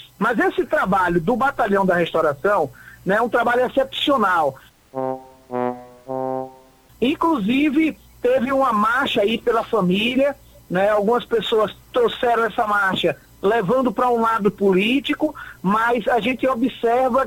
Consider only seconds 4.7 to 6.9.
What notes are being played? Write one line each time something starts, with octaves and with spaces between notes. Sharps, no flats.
C3
B2
C3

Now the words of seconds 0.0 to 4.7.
Mas esse trabalho do Batalhão da Restauração né, é um trabalho excepcional.